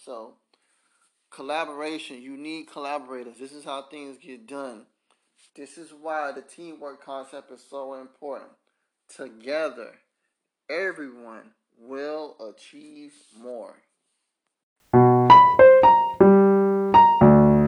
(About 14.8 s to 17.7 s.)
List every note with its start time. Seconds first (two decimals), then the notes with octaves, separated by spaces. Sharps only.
14.93 B2
15.30 B5
15.59 C5
15.83 A#5
16.20 G3
16.94 A#5
17.21 D2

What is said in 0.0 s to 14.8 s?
So, collaboration, you need collaborators. This is how things get done. This is why the teamwork concept is so important. Together, everyone will achieve more.